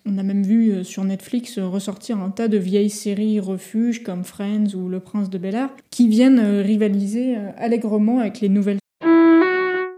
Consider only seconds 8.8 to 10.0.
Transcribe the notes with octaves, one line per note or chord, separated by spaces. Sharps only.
E4
F#4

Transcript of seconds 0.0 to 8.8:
On a même vu euh, sur Netflix euh, ressortir un tas de vieilles séries refuges comme Friends ou Le Prince de Bel Air qui viennent rivaliser allègrement avec les nouvelles